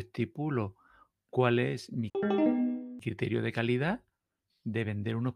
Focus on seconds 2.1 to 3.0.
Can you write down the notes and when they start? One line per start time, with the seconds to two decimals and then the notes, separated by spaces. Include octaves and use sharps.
2.15 G4
2.23 G#3
2.30 G4
2.38 D#4
2.46 B3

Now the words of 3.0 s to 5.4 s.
criterio de calidad de vender unos